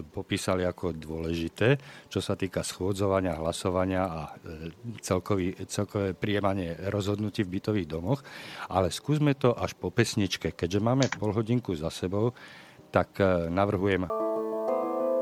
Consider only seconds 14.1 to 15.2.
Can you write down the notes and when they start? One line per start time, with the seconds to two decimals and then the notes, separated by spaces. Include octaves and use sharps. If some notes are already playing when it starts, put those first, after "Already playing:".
Already playing: A3 D5
14.20 E4
14.36 A3
14.52 E4
14.68 B3 C5
14.83 E4
15.00 B3